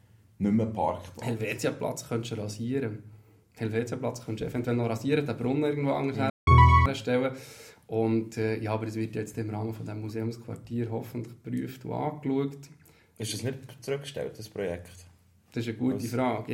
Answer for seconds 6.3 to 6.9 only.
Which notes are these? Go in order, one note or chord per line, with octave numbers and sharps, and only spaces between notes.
E2 B2 C#6
B5
C#6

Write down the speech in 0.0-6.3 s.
nicht mehr Parkplatz. Helvetia-Platz könntest du rasieren. Helvetia-Platz könntest du eventuell noch rasieren, den Brunnen irgendwo anders ja.